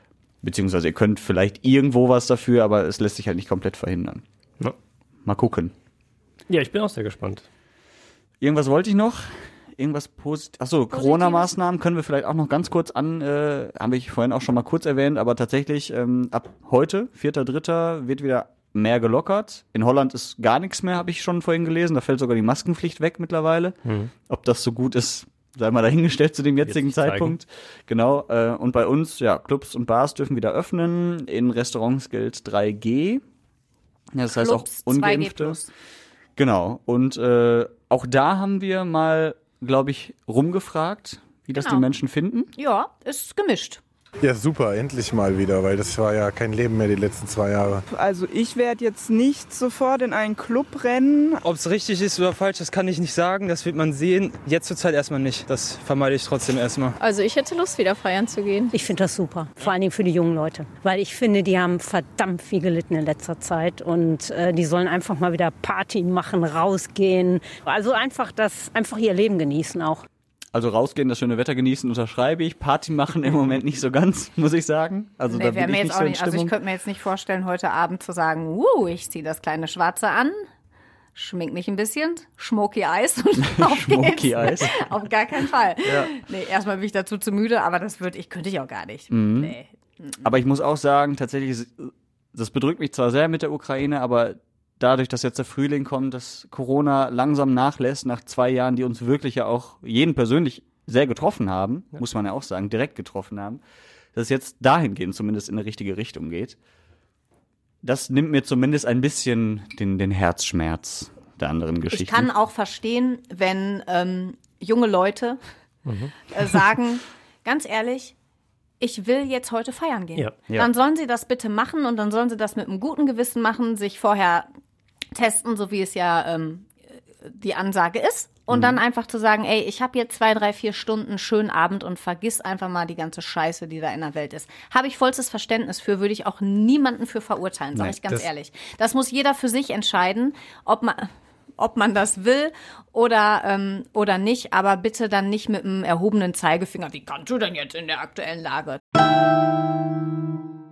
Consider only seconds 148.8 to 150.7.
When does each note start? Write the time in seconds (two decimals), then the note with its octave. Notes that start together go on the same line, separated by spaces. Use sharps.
148.95 D#3 D#4 E4 E5 G5